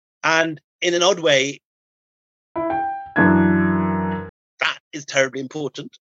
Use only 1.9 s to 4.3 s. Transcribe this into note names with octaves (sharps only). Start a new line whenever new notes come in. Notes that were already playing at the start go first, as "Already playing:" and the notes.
E4
G5
F#2 E3 D4 G#6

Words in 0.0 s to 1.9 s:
And in an odd way,